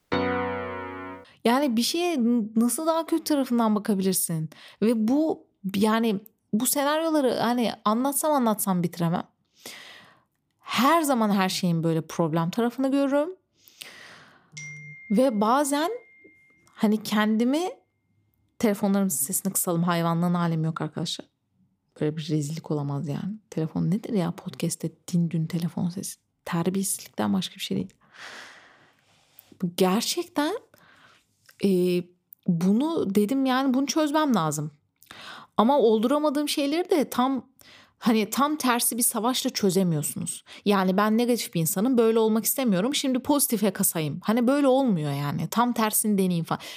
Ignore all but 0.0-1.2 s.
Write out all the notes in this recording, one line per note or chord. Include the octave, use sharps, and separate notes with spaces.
F#2 B3 F#5